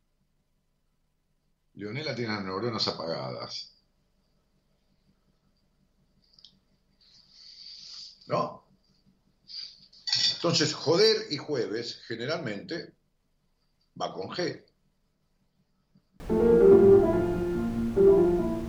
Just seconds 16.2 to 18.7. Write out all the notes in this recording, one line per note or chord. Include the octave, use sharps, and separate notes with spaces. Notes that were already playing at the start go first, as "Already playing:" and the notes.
F3 A3 A4
A#3 A#4
F3 A#3 A#4
G3 G4
A2 F4
G3 G4
A2 F4
E4
F3 F4
F3
A#2
A#2
F3 G3 G4
E4
F3 F4
A#2 E4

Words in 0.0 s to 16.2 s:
Leonela tiene las neuronas apagadas. ¿No? Entonces, joder y jueves generalmente va con G.